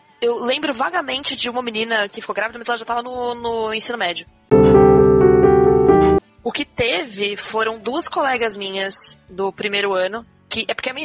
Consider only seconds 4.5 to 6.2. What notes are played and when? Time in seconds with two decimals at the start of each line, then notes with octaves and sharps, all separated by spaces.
4.51 D2 C3 G3 A4
4.74 G4
4.98 G4
5.21 F#4
5.43 G4
5.66 A4
5.88 D#2 D#3 F#3 G4